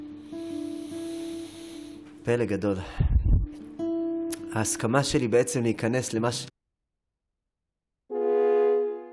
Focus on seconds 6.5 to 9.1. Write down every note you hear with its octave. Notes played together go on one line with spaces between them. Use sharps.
B3 F4 G#4